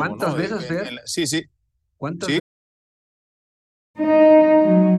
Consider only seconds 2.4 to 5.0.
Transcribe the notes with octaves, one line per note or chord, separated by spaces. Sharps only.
D#4
F#3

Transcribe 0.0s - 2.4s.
¿Cuántas ¿no? veces, en, en, en, sí, sí. ¿Cuántas ¿Sí?